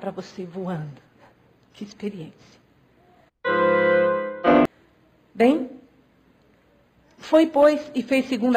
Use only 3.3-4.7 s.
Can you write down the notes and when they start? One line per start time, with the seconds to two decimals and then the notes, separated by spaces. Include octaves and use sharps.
3.44 G#2 F3 B4 C5
4.44 D#2 E3 F3 B3 D4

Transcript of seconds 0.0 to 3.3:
para você voando. Que experiência.